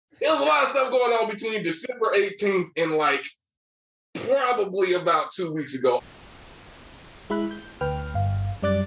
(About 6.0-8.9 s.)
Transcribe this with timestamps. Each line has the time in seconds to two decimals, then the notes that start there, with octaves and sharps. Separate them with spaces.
7.30 G#3 E4 E5 B5 F#6
7.51 G6
7.81 D2 B4 G5 F6
8.14 G1 F5
8.62 F#2 G3 D5 D6 F#6 A6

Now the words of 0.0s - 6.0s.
It was a lot of stuff going on between December 18th and like probably about two weeks ago.